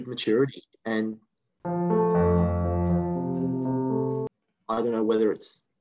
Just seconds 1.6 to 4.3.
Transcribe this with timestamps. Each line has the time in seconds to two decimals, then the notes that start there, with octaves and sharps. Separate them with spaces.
1.65 F3
1.90 A3
2.15 F2
2.40 F2
2.64 F3
2.89 F3
3.15 C3
3.40 C3
3.65 C3
3.90 A3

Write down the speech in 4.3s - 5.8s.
I don't know whether it's